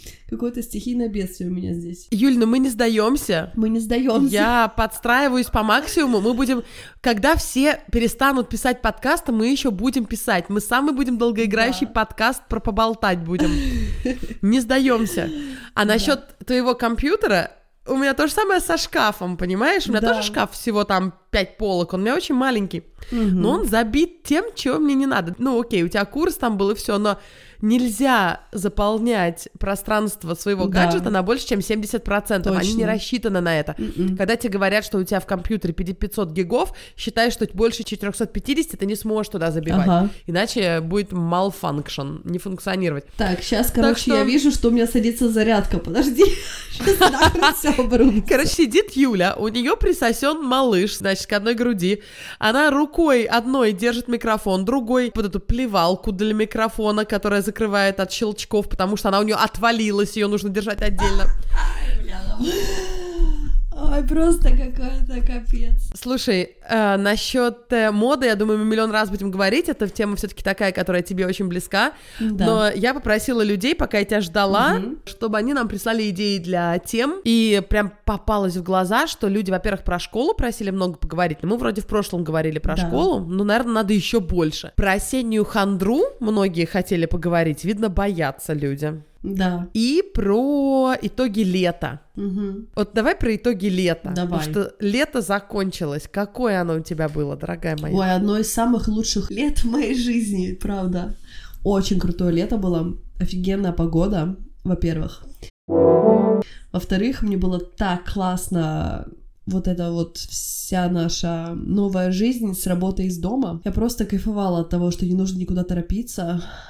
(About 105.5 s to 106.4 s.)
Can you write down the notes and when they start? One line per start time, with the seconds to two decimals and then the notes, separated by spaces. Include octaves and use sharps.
105.70 F#2 E3
106.03 G3 A3